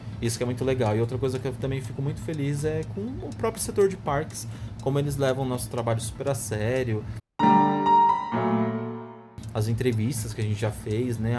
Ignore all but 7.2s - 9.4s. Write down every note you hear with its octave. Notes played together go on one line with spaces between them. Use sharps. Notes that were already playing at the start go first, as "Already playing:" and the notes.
D3 G3 A#5
A#5
B5
A#2 F#3 A3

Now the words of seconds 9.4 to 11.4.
as entrevistas que a gente já fez, né?